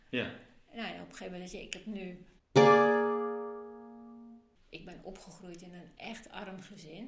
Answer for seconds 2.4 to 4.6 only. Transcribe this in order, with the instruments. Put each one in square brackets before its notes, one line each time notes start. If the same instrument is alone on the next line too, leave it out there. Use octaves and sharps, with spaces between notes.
[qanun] A#3 G#4 D5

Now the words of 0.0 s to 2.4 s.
Ja. Nou ja, op een gegeven moment, je, ik heb nu...